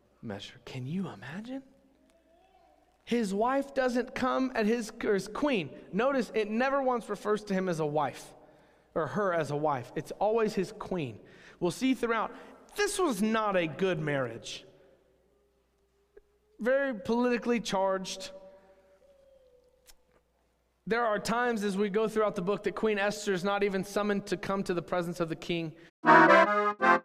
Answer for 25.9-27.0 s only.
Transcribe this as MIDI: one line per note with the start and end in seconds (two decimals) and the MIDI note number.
26.06 26.26 52
26.06 26.26 58
26.06 26.26 59
26.06 26.26 63
26.06 26.26 64
26.06 26.26 66
26.28 26.43 55
26.28 26.43 64
26.28 26.43 65
26.28 26.43 72
26.28 26.43 74
26.28 26.43 76
26.45 26.71 56
26.45 26.71 68
26.82 26.95 53
26.82 26.95 57
26.82 26.95 60
26.82 26.95 65
26.82 26.95 67
26.82 26.95 72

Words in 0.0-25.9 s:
measure. Can you imagine? His wife doesn't come at his, or his queen. Notice it never once refers to him as a wife or her as a wife. It's always his queen. We'll see throughout. This was not a good marriage. Very politically charged there are times as we go throughout the book that Queen Esther is not even summoned to come to the presence of the king